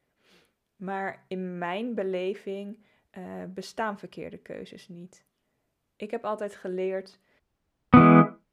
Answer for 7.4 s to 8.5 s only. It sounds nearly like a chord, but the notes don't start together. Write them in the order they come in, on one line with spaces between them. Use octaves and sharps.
B3 E3 G#3